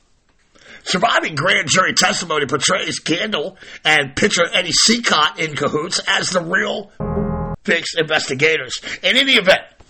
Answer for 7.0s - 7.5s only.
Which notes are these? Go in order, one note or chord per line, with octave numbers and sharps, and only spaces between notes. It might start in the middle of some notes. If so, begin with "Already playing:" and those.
Already playing: E1 D#2 G#3
G#3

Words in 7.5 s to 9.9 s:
fixed investigators. In any event,